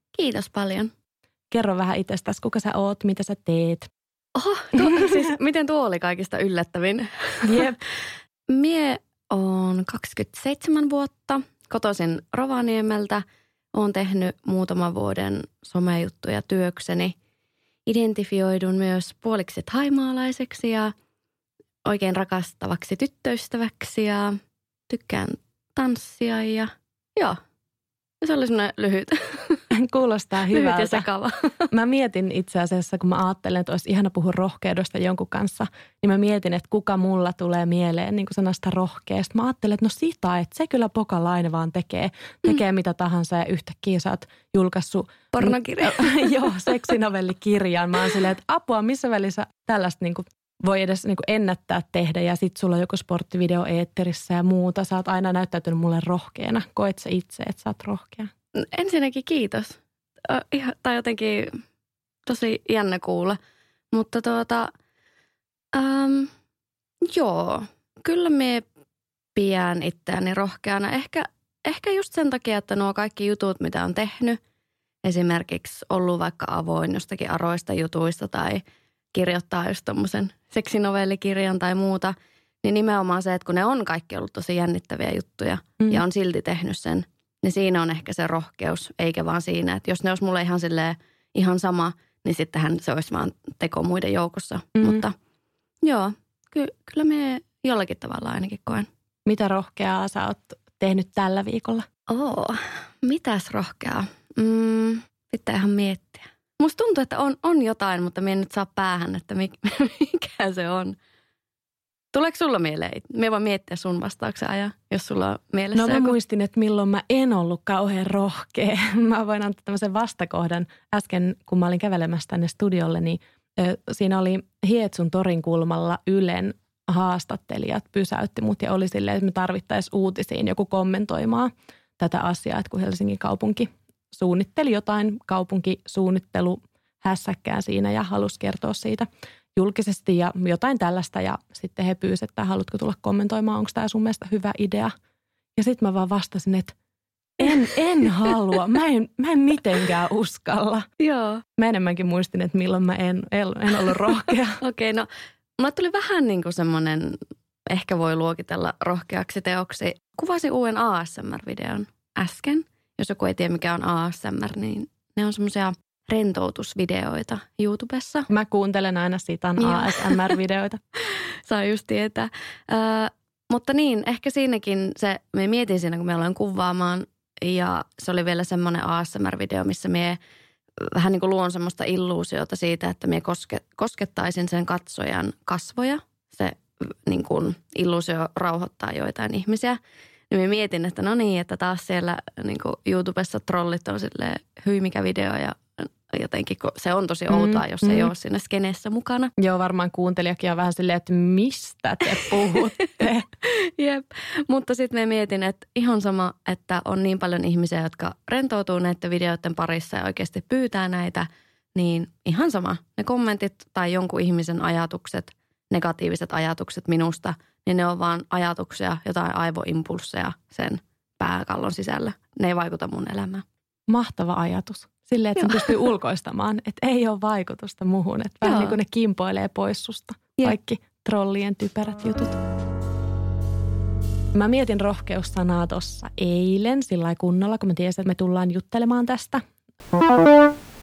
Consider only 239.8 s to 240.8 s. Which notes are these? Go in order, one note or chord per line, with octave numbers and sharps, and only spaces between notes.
F3
E4
B3
E3
D4